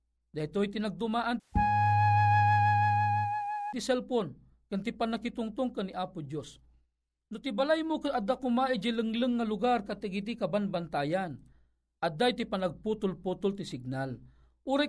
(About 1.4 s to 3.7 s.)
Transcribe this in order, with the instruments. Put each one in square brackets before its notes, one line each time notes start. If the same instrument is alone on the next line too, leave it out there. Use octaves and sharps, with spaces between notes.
[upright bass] G#2 [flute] G#5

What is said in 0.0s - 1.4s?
Dahito'y tinagdumaan